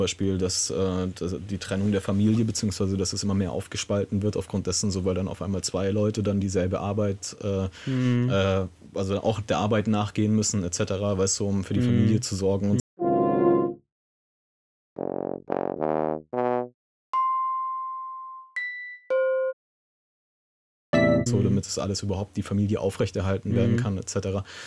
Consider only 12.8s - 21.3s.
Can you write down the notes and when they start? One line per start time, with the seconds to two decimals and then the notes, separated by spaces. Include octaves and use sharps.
13.00 G#1 C#2 F#3 F4
14.96 F#1
15.48 F#1
15.77 D#2
16.33 B2
17.13 C6
18.56 B6
19.10 C5
20.93 E2 A2 C3 D5 E5 B6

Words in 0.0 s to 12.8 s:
Beispiel das, äh, das, die Trennung der Familie, beziehungsweise dass es immer mehr aufgespalten wird aufgrund dessen, so weil dann auf einmal zwei Leute dann dieselbe Arbeit, äh, äh, also auch der Arbeit nachgehen müssen, etc., weißt du, um für die Familie zu sorgen und